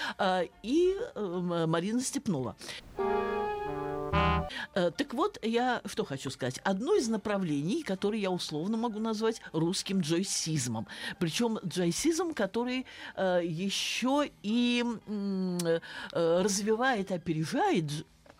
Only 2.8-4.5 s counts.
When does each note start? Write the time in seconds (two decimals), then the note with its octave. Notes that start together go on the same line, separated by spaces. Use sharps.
2.99 G#3 A#3 G4 G#4 G#5
3.65 D3
4.13 D#2 E3 G3 G#3 D4 D5 F#5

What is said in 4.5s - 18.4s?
Э, так вот, я что хочу сказать. Одно из направлений, которое я условно могу назвать русским джойсизмом. Причем джойсизм, который э, еще и э, развивает, опережает дж-